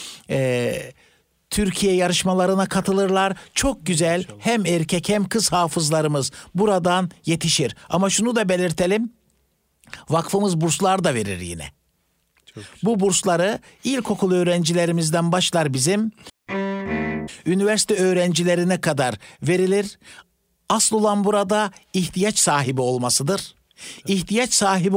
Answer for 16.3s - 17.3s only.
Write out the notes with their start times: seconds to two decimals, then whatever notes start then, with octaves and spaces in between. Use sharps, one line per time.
16.48 G3
16.86 D#2 A3